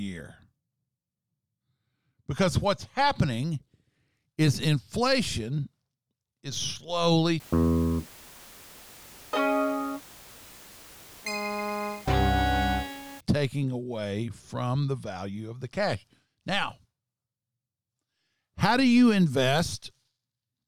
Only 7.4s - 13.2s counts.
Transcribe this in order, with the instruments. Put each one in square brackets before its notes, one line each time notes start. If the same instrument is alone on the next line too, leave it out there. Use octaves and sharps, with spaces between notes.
[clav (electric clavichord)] E2
[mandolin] C#4 F#4 G#4 D#5
[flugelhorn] G#3 [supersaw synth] C7 D#7
[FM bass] C2 [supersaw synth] G2 [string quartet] C#4 [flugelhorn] F#5